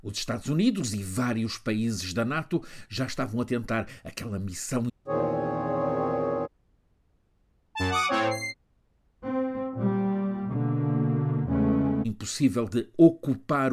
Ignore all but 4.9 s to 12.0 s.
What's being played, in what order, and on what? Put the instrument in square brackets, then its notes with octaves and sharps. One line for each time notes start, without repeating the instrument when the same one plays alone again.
[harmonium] E2 A#2 D#3 C4 G#4 C#5
[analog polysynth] F#2 A5
F#5 D6 D#6
A2 C4 C#5
C7
[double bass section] C4
A#2 G3
B2 D3 A#3
E2 C#3 G#3 A3 B3 C#4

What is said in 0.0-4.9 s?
Os Estados Unidos e vários países da NATO já estavam a tentar aquela missão